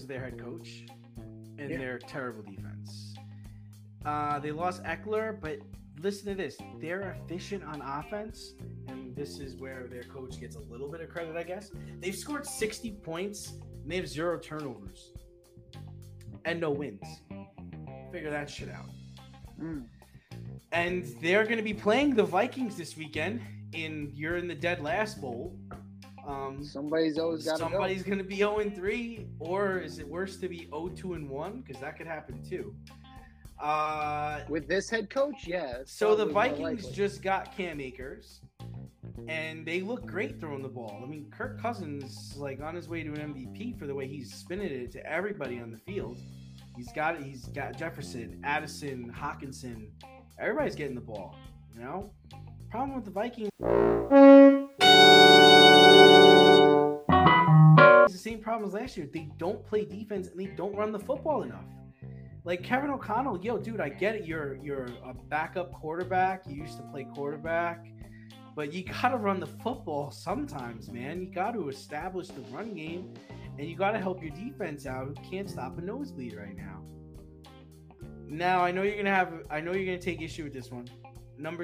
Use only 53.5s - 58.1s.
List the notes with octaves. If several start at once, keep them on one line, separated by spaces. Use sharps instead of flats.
A#1
C#4
G#2 D3 F#3 G4 F#5
F2 F#4
F3 E4 G#4 B4 B5
D#3
B3 F#4 A#4 C#5 D5 C6